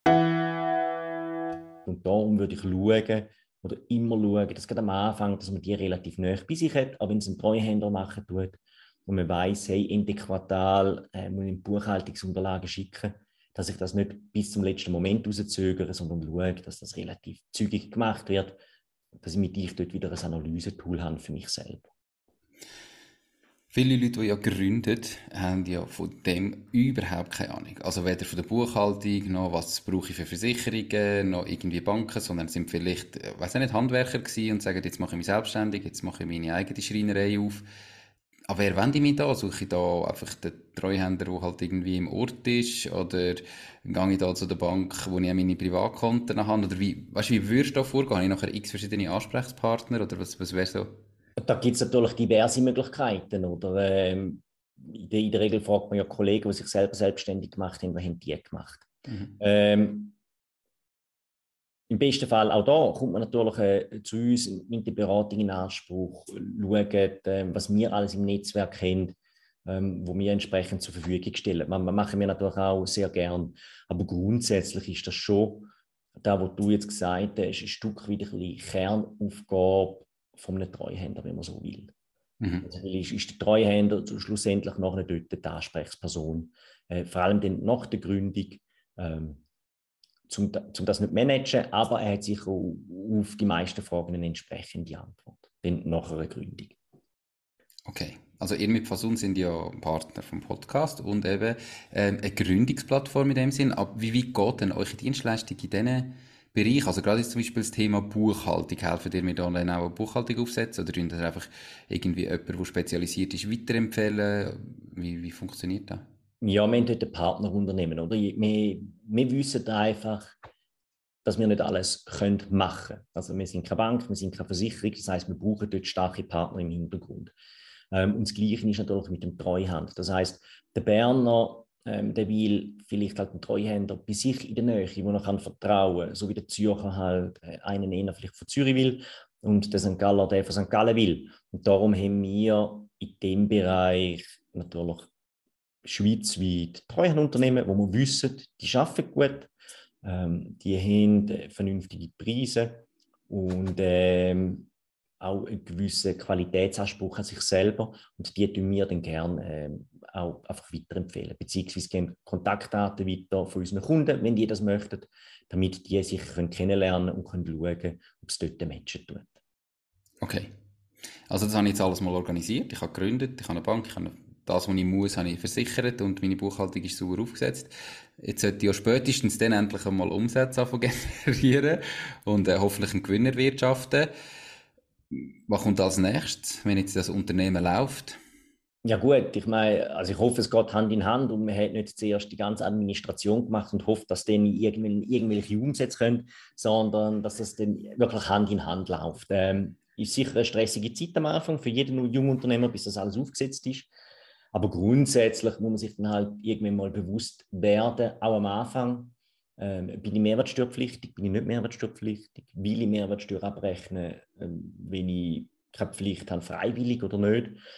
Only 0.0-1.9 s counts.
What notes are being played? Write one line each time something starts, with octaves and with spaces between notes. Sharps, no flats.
E3 F#5